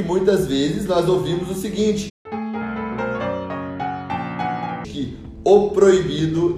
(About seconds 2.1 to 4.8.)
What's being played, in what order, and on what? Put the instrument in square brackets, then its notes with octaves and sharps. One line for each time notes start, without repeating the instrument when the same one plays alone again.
[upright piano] A4
[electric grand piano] A3 [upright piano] G#4
[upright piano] G#4 A#4
[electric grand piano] C2
[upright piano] A4 B4
[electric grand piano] B2
[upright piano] A#4 C5
C#5
[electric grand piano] F#2 [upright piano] C5 D5
[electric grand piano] C#3 [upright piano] C#5 D#5
[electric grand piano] C#3 [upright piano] F#5 G#5
[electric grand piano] A#1 [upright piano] G5 A5
[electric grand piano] E3 [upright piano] F#5 G#5
[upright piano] G#5
[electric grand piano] E3 [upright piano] G5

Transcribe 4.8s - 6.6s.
que o proibido